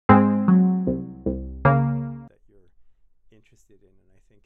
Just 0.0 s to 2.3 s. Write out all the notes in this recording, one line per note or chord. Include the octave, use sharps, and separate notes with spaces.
G#2 G#3 C4
F#3
C2
C2
C#3 A#3